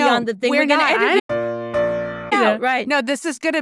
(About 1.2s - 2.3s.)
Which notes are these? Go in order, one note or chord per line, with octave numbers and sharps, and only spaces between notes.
A#2 D5
A#1 D5